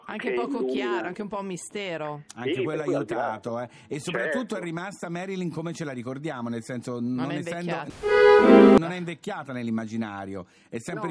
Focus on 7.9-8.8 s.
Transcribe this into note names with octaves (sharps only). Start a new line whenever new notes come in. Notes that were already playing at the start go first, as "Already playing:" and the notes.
G#4 B4
G#3 A#3 C4 E4 G4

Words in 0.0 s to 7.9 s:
Anche che poco illumina- chiaro, anche un po' un mistero. Anche Sì, quello ha aiutato, eh. E soprattutto Certo. è rimasta Marilyn come ce la ricordiamo, nel senso non, è essendo- invecchiata.